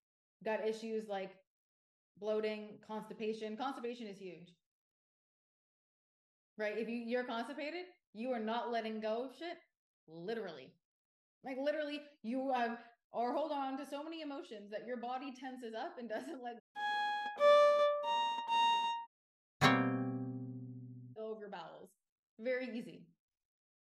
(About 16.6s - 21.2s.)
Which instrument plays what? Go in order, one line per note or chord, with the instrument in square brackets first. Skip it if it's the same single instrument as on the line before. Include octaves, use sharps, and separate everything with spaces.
[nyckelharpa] G#5
D5
A#5
A#5
[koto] B2 G3 A#3 C4 C#5 G5